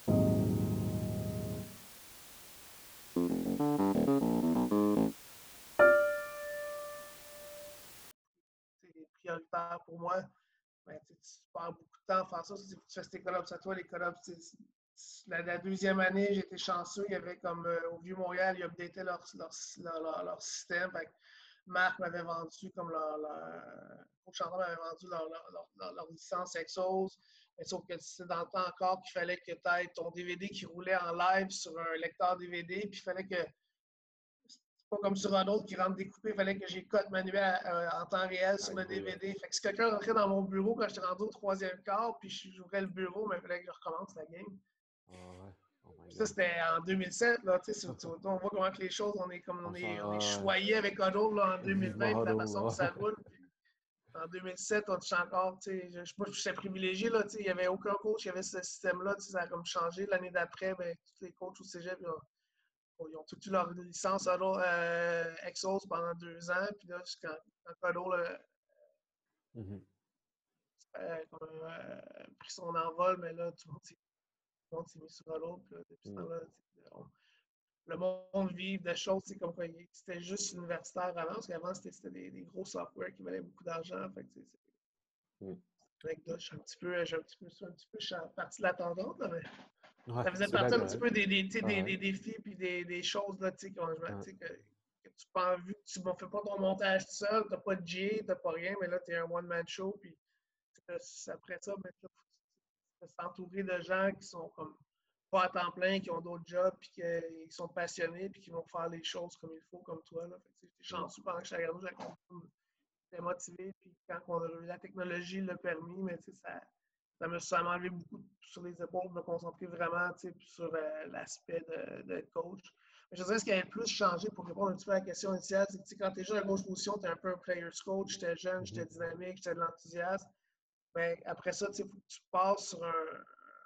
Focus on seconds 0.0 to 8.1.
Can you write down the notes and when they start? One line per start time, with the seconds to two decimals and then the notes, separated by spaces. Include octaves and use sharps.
0.07 D#1 G#2 C3 F#3 D#5
3.16 F2
3.29 F1
3.45 F#1
3.59 D3
3.78 G2
3.94 D#1
4.07 C#3
4.21 A#1
4.42 E2
4.55 B1
4.71 G#2
4.96 A1
5.79 D5 F6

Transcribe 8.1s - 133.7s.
euh, prioritaire pour moi. Ben, tu perds beaucoup de temps à faire ça. Tu fais ces call à toi, les la, la, deuxième année, j'étais chanceux. Il y avait comme euh, au Vieux-Montréal, ils updataient leur, leur, leur, leur système. Marc m'avait vendu comme leur, leur coach m'avait vendu leur, leur, leur, licence Exos. Mais sauf que c'est dans le temps encore qu'il fallait que tu aies ton DVD qui roulait en live sur un lecteur DVD. Puis il fallait que pas comme sur un autre qui rentre découpé, il fallait que j'ai code manuel euh, en temps réel sur le DVD. Fait que si quelqu'un rentrait dans mon bureau quand j'étais rendu au troisième quart, puis j'ouvrais le bureau, mais il fallait que je recommence la game. Ah ouais. Oh ça, c'était en 2007. Là, on voit comment que les choses, on est comme on est, on est choyé avec Huddle en 2020, la façon dont ça roule. en 2007, on touche encore, je ne sais pas j'étais privilégié, là, il n'y avait aucun coach qui avait ce système-là, ça a comme changé. L'année d'après, ben, tous les coachs au cégep, ils ont toutes eu leur licence euh, Exos pendant deux ans, puis là, quand, quand a euh, pris son envol, mais là, tout le monde monde s'est mis sur l'autre. Depuis ce mm. le monde vit des choses, c'est comme quoi c'était juste universitaire avant, parce qu'avant, c'était des, des, gros software qui valaient beaucoup d'argent. Mm. je suis un petit peu, je un petit peu, un petit peu partie de la tendance, ça faisait partie un petit peu des, des, des, défis puis des, des choses là, que, que, tu pas vu, tu ne fais pas ton montage tout seul, tu n'as pas de G, tu n'as pas rien, mais là, tu es un one-man show, puis après ça, ben, tu peux s'entourer de gens qui sont comme pas à temps plein, qui ont d'autres jobs, puis qui sont passionnés, puis qui vont faire les choses comme il faut, comme toi. J'étais chanceux pendant que je suis à j'étais motivé, puis quand on a, la technologie l'a permis, mais ça, ça m'a enlevé beaucoup sur les épaules de me concentrer vraiment sur euh, l'aspect d'être coach. Mais je dirais ce qui a le plus changé pour répondre un petit peu à la question initiale, c'est que quand tu es jeune à gauche position, tu es un peu un player's coach, j'étais jeune, j'étais dynamique, j'étais de l'enthousiasme. Mais ben, après ça, tu passes sur un,